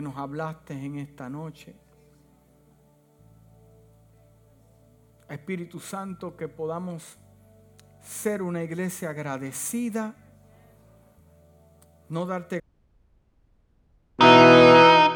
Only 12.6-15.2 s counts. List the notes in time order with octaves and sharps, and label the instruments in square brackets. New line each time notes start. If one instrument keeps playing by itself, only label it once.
[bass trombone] B2 [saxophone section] E3 [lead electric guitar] D#4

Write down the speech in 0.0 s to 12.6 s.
nos hablaste en esta noche. Espíritu Santo, que podamos ser una iglesia agradecida no darte